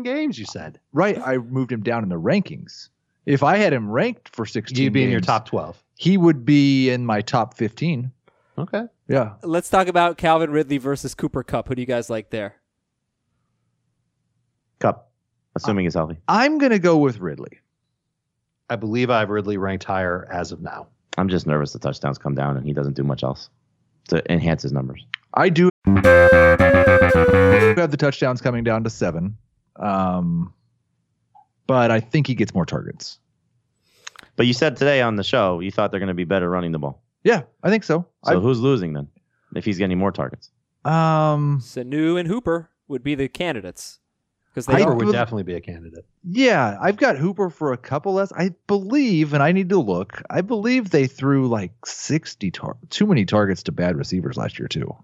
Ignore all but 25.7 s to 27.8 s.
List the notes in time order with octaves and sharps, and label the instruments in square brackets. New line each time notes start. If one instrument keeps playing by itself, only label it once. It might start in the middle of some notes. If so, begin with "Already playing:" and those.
[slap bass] G2
F#2
[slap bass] F2 [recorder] C5
[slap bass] E2
[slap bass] F2 [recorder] C#5
[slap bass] F2
[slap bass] F#2 [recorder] C5
[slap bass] F2
[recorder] C5
[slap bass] E2 [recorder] B4
[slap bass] F2
F#2
G#2
[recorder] A4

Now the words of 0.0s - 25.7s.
games. You said Right, I moved him down in the rankings. If I had him ranked for 16, you'd be in your top 12. He would be in my top 15. Okay. Yeah. Let's talk about Calvin Ridley versus Cooper Kupp. Who do you guys like there? Kupp, assuming he's healthy. I'm going to go with Ridley. I believe I have Ridley ranked higher as of now. I'm just nervous the touchdowns come down and he doesn't do much else to enhance his numbers. I do